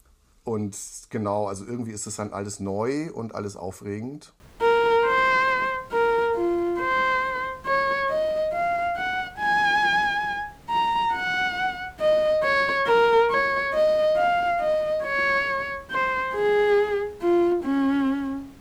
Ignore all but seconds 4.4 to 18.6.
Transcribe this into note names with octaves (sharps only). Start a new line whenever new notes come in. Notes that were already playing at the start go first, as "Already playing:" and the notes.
A#4
C5
A#4
F4
C5
C#5
D#5
F5
F#5
G#5
A#5
F#5
D#5
C#5
A#4
C#5
D#5
F5
D#5
C#5
C5
G#4
F4
C#4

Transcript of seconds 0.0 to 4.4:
und genau, also irgendwie ist es dann alles neu und alles aufregend.